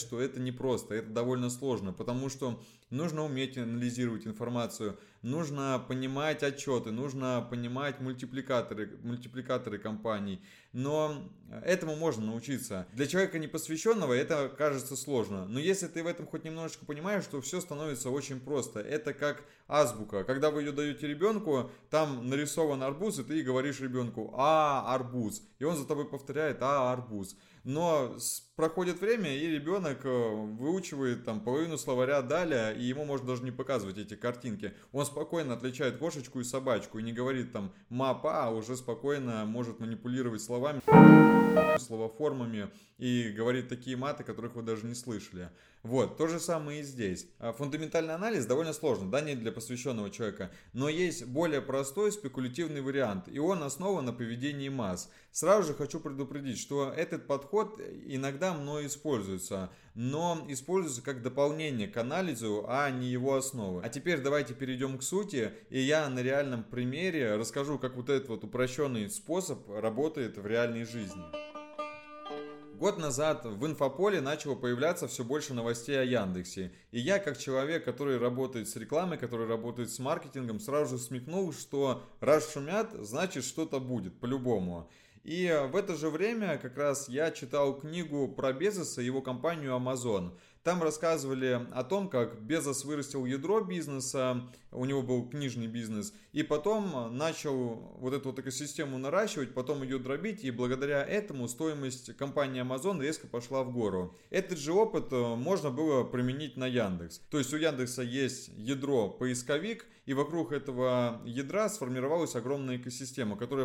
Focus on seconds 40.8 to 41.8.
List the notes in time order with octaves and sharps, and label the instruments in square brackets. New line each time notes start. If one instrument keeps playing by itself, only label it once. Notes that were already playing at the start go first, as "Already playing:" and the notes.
[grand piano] A4
[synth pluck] D#3 F#3 A3 C4 D#4 [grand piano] A#4
[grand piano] D#5